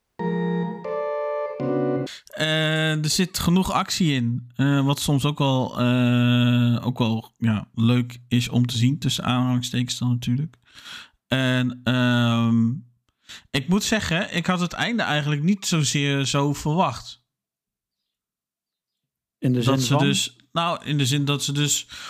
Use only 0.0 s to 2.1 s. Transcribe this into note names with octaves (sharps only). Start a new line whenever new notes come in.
F3 G#3 A#4 A#5
A4 C5 D5
C#3 B3 D4 F#4 C5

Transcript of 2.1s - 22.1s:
Eh, er zit genoeg actie in. wat soms ook wel, ook wel ja, leuk is om te zien. Tussen aanhalingstekens dan natuurlijk. En ehm, ik moet zeggen, ik had het einde eigenlijk niet zozeer zo verwacht. In de zin dat ze van... dus, nou, in de zin dat ze dus